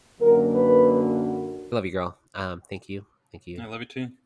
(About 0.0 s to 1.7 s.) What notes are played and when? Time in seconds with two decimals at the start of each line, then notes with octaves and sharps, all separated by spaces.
0.20 F#2 D3 F#3 A#3 A#4
0.53 B4